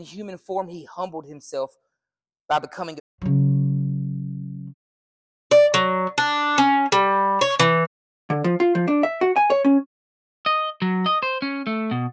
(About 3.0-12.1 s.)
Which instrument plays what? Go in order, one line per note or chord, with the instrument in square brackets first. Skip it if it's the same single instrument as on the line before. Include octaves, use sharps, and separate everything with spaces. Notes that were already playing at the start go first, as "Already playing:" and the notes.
[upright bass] C#3 F#3
[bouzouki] D5
F#3
D4
C#4
G3
C#5
E3
[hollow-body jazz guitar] D3
F3
F4
F3
D4
E5
F#4
G#5
C#5
C#4
[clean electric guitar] D#5
F#3
D#5
C5
C#4
A3
B2